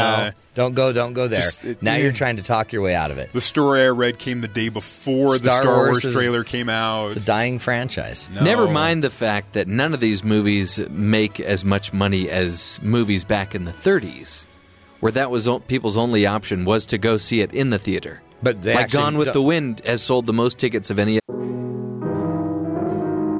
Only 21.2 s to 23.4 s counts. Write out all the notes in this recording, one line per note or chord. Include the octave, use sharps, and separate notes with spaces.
B2 G#3
G2 E3 G3 D#4
E4
G#2 D#3 F#3 F4
D#4